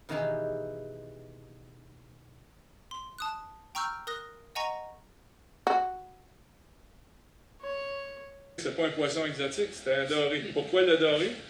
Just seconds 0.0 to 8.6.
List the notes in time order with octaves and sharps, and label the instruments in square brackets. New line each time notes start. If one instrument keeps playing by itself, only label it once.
[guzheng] B2 D#3 E3 D#4 G4 G#4
[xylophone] C6
A5 D#6 F#6
G5 A#5 C#6 E6 F6 G6
A#4 D#6 F#6 A#6
D#5 F#5 G#5 A#5 C#6 A#6
[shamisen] F#4
[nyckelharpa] C#5